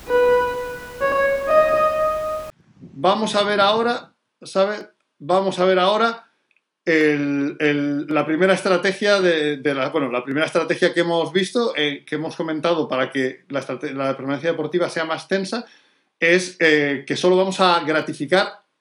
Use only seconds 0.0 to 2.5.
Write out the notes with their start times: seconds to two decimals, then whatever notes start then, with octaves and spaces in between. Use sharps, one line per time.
0.08 B4
1.01 C#5
1.48 D#5